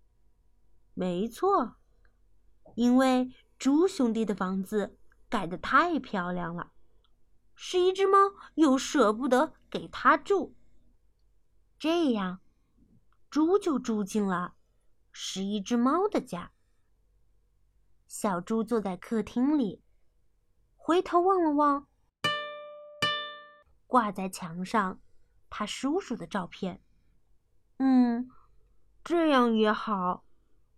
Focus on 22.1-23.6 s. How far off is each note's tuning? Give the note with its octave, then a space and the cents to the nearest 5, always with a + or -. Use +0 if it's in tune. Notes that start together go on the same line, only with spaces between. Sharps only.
D5 +15
D5 +15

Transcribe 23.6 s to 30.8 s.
挂在墙上他叔叔的照片。嗯，这样也好。